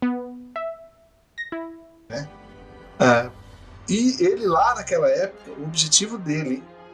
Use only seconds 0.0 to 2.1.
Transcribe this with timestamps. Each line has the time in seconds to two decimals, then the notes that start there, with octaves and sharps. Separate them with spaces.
0.02 B3
0.56 E5
1.38 A#6
1.52 E4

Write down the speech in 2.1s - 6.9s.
né? Uh, e ele lá naquela época, o objetivo dele